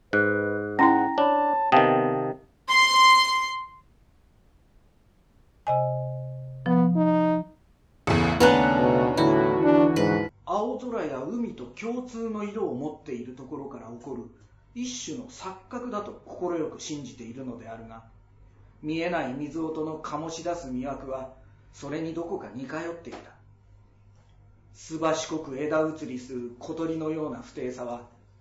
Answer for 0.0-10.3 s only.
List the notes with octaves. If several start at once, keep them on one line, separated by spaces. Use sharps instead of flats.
G#2 B4 F#6
C#4 E4 F#5 G5 A#5 C6 A#6
D4 C#5 A5 B5
C3 D#3 B3 F5 G5 A5 D#6
C6 C7
C3 D#5 G#5
F3 B3
D#4
A1 E2 C#3 A3 F#5
D#2 B3 C#4 D4 A#5 F#6
B2
A2 D3 E3 E4 F#4
D4
G#2 B4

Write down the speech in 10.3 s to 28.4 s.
青空や海と共通の色を持っているところから起こる一種の錯覚だと快く信じているのであるが、見えない水音の醸し出す魅惑は、それにどこか似通っていた。すばしこく枝移りする小鳥のような不定さは、